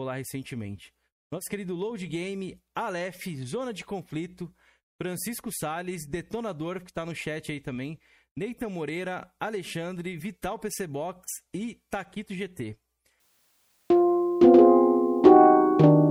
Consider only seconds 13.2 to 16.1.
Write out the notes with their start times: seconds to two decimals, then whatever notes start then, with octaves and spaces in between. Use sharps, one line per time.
13.90 F4
14.41 B3 C4 F4
14.54 F4 G#4
15.24 D#4 F#4 G4
15.79 D#3 D4